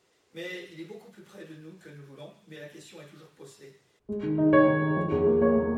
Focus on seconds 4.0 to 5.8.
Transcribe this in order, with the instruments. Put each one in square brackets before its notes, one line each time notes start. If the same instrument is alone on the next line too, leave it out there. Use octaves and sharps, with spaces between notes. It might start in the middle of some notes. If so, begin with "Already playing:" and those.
[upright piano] G#3
D#3
D#4
D#4 C#5
D#3
D#4
F3
E2
A#3
A#3 C#5
A#3